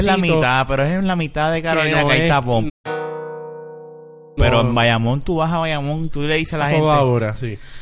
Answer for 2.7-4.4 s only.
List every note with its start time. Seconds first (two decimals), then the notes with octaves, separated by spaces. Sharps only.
2.85 D#3 F#3 B3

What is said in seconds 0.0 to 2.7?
es la mitad, pero es en la mitad de Carolina que, no hay tapón.